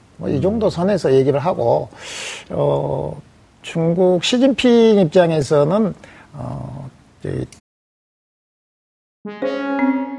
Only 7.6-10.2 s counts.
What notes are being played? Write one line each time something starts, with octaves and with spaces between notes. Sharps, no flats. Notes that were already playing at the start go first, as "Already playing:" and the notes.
G#3
C#4 C5
C4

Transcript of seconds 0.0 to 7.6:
뭐 이 정도 선에서 얘기를 하고 어, 중국 시진핑 입장에서는 어, 이제